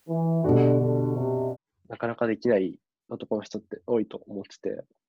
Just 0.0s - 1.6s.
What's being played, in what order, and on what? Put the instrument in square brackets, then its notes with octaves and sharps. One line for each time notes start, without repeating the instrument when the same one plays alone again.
[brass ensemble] E3
[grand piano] B2 G3 D4 F#4 [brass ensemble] D3
[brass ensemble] D3
C3